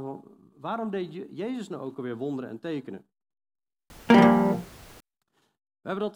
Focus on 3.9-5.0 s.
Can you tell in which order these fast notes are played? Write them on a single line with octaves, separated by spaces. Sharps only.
A#3 G3 F3 A#2